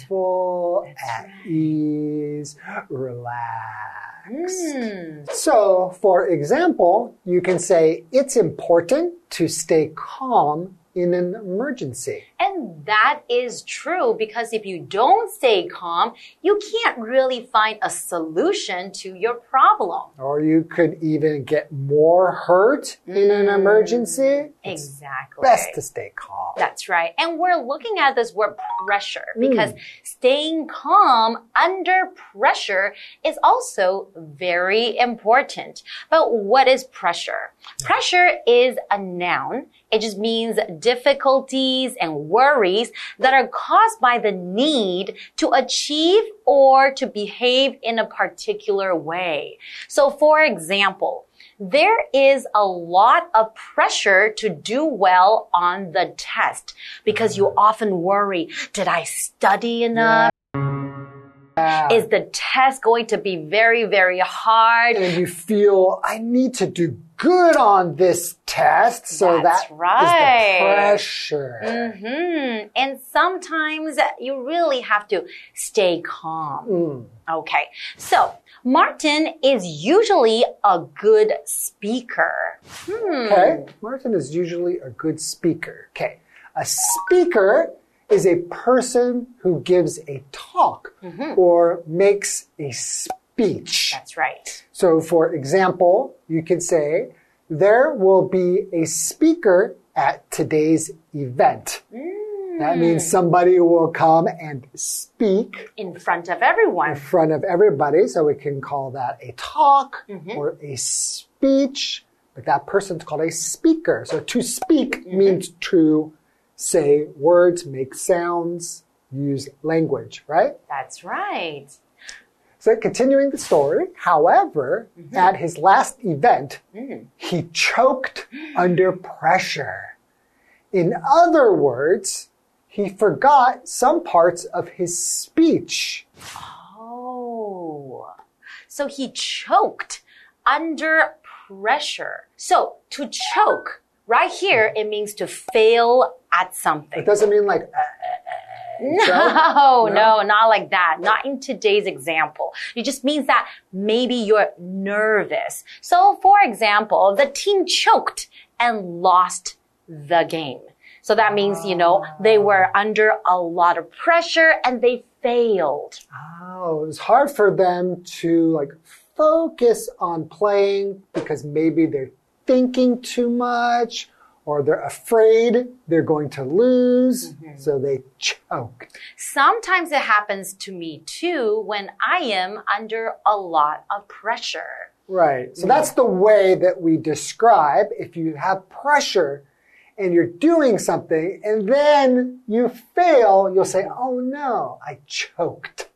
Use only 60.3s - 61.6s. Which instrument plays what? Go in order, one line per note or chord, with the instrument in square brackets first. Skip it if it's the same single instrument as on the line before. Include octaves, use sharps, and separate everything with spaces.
[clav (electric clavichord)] C#3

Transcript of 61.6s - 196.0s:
Yeah. Is the test going to be very, very hard? and you feel I need to do good on this test. So That's that is right. the pressure. hmm And sometimes you really have to stay calm. Okay. So Martin is usually a good speaker. Hmm. Okay. Martin is usually a good speaker. Okay. A speaker is a person who gives a talk or makes a speech. That's right. So, for example, you could say, there will be a speaker at today's event. Mm. That means somebody will come and speak In front of everyone. in front of everybody. So we can call that a talk mm-hmm. or a speech. but that person's called a speaker. So to speak mm-hmm. means to say words, make sounds, use language, right? That's right. So continuing the story, however, mm-hmm. at his last event, mm. he choked under pressure. In other words, he forgot some parts of his speech. Oh. So he choked under pressure. So to choke, right here, it means to fail at something. It doesn't mean like, uh, uh, uh. No, No? no, not like that. Not in today's example. It just means that maybe you're nervous. So, for example, the team choked and lost the game. So that means, you know, they were under a lot of pressure and they failed. Oh, it was hard for them to like focus on playing because maybe they're thinking too much or they're afraid they're going to lose. Mm-hmm. So they choke. Sometimes it happens to me too when I am under a lot of pressure. Right. So that's the way that we describe if you have pressure and you're doing something and then you fail, you'll say, Oh no, I choked.